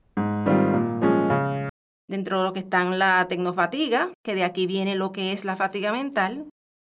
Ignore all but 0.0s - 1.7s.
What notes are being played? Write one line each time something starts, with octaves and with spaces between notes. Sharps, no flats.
G#2
D#3 G3 C4 F4
A#2
F3 G#3 C#4 G#4
C#3